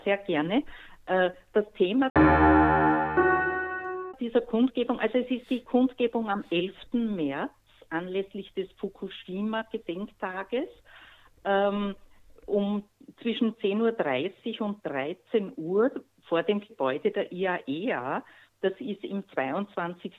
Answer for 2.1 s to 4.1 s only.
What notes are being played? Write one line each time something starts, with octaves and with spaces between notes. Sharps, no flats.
D#2
F#4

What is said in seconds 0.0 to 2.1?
sehr gerne. Äh, das Thema